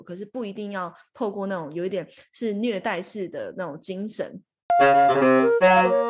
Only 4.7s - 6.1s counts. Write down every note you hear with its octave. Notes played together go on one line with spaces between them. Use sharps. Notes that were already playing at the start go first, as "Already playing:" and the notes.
Already playing: F5
C#3
C#3
C3
C#3
C3 C5
A#4
F#3 C#5
F#5
F5
A#3 C5
C#5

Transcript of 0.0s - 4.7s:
可是不一定要透过那种有一点是虐待式的那种精神